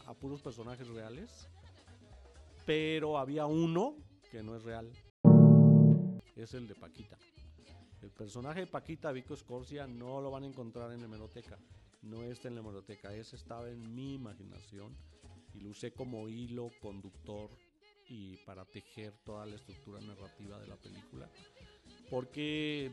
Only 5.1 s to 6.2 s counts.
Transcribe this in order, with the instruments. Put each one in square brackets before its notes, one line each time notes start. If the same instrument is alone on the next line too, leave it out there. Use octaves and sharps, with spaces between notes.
[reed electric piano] A#2 D#3 F#3 A3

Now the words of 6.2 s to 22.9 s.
es el de Paquita. El personaje de Paquita Vico Scorsia no lo van a encontrar en la hemeroteca, no está en la hemeroteca, ese estaba en mi imaginación y lo usé como hilo conductor y para tejer toda la estructura narrativa de la película, porque